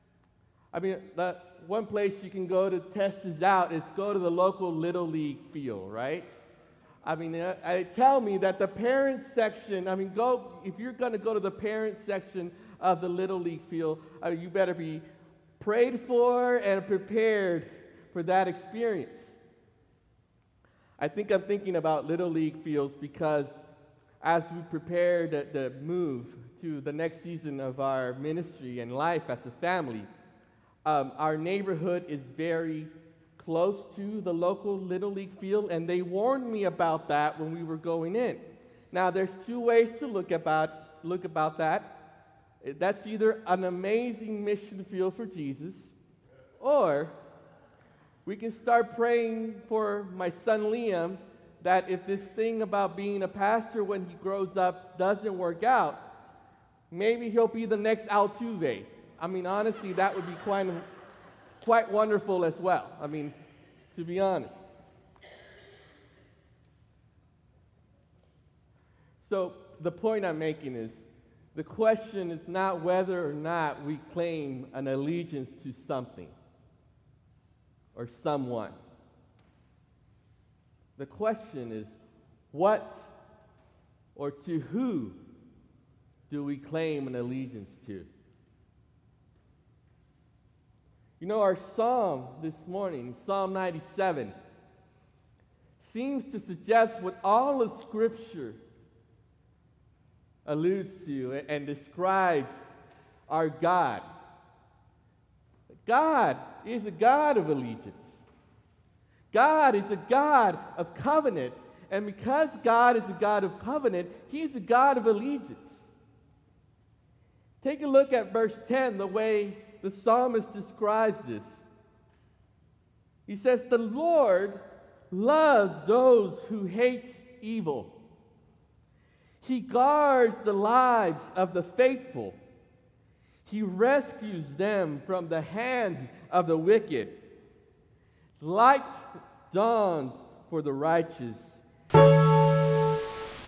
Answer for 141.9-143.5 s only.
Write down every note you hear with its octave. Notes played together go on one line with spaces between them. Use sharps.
D#3 A4 C#5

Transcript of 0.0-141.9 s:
I mean, the one place you can go to test this out is go to the local Little League field, right? I mean, I, I tell me that the parents section, I mean, go, if you're going to go to the parents section of the Little League field, I mean, you better be prayed for and prepared for that experience. I think I'm thinking about Little League fields because as we prepare the, the move to the next season of our ministry and life as a family, um, our neighborhood is very close to the local Little League field, and they warned me about that when we were going in. Now, there's two ways to look about, look about that. That's either an amazing mission field for Jesus, or we can start praying for my son Liam that if this thing about being a pastor when he grows up doesn't work out, maybe he'll be the next Altuve. I mean, honestly, that would be quite, quite wonderful as well. I mean, to be honest. So, the point I'm making is the question is not whether or not we claim an allegiance to something or someone. The question is what or to who do we claim an allegiance to? You know, our psalm this morning, Psalm 97, seems to suggest what all of Scripture alludes to and describes our God. God is a God of allegiance. God is a God of covenant And because God is a God of covenant, He's a God of allegiance. Take a look at verse 10, the way the psalmist describes this. He says, The Lord loves those who hate evil. He guards the lives of the faithful. He rescues them from the hand of the wicked. Light dawns for the righteous,